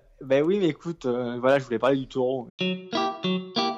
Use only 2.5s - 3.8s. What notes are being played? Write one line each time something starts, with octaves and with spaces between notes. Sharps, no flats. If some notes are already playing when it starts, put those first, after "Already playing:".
F#3
A#3 E4 G4
F#3
A#3 E4 G4